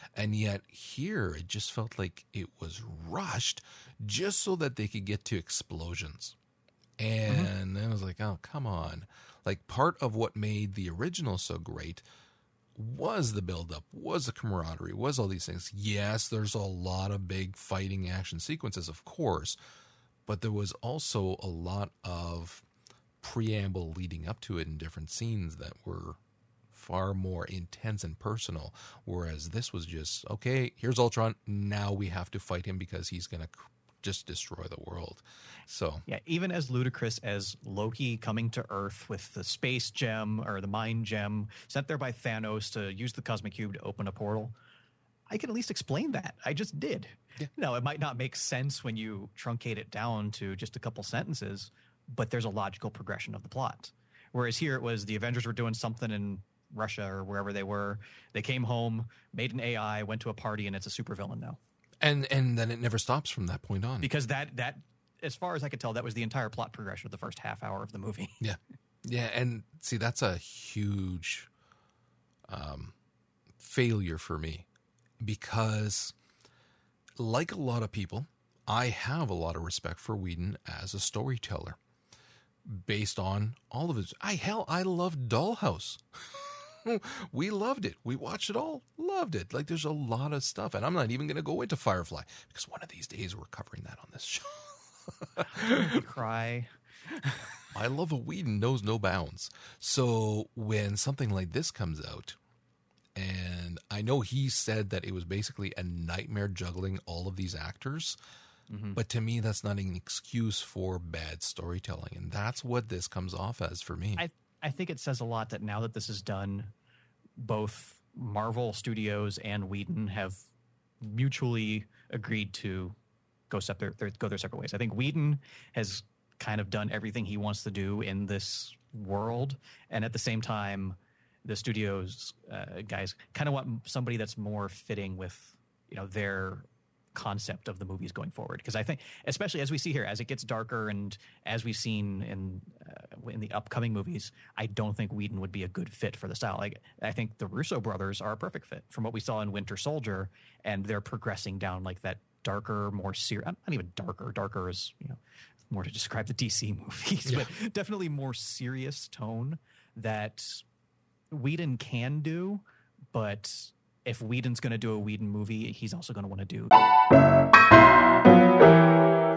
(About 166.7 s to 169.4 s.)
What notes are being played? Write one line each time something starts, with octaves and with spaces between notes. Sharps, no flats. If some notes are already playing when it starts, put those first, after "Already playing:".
F#5 A5 B5
F#1 C#4 E5
C#6 E6 G6 G#6 A#6 D#7
B1 E4 C6 G6 C7
F3 F#3 B3
E3 E4 G4 A#4 C#5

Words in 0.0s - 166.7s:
And yet here it just felt like it was rushed just so that they could get to explosions. And mm-hmm. I was like, oh, come on. Like part of what made the original so great was the buildup, was the camaraderie, was all these things. Yes, there's a lot of big fighting action sequences, of course, but there was also a lot of preamble leading up to it in different scenes that were far more intense and personal. Whereas this was just, okay, here's Ultron. Now we have to fight him because he's going to just destroy the world. So, yeah, even as ludicrous as Loki coming to Earth with the space gem or the mind gem sent there by Thanos to use the cosmic cube to open a portal. I can at least explain that. I just did. Yeah. No, it might not make sense when you truncate it down to just a couple sentences, but there's a logical progression of the plot. Whereas here it was the Avengers were doing something in Russia or wherever they were. They came home, made an AI, went to a party, and it's a supervillain now. And and then it never stops from that point on. Because that that as far as I could tell, that was the entire plot progression of the first half hour of the movie. Yeah. Yeah, and see that's a huge um, failure for me because like a lot of people, I have a lot of respect for Whedon as a storyteller based on all of his. I hell, I loved Dollhouse. we loved it. We watched it all, loved it. Like there's a lot of stuff, and I'm not even going to go into Firefly because one of these days we're covering that on this show. cry. My love of Whedon knows no bounds. So when something like this comes out, and I know he said that it was basically a nightmare juggling all of these actors Mm-hmm. But to me, that's not an excuse for bad storytelling. And that's what this comes off as for me. I, I think it says a lot that now that this is done, both Marvel Studios and Whedon have mutually agreed to go, their, their, go their separate ways. I think Whedon has kind of done everything he wants to do in this world. And at the same time, the studios uh, guys kind of want somebody that's more fitting with you know their concept of the movies going forward. Because I think, especially as we see here, as it gets darker and as we've seen in uh, in the upcoming movies, I don't think Whedon would be a good fit for the style. Like I think the Russo brothers are a perfect fit from what we saw in Winter Soldier, and they're progressing down like that darker, more serious. Not even darker. Darker is you know more to describe the DC movies, yeah. but definitely more serious tone that Whedon can do, but if Whedon's going to do a Whedon movie, he's also going to want to do